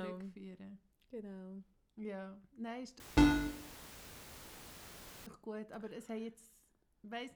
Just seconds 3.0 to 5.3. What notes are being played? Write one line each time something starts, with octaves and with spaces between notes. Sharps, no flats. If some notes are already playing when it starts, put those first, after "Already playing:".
G1 D4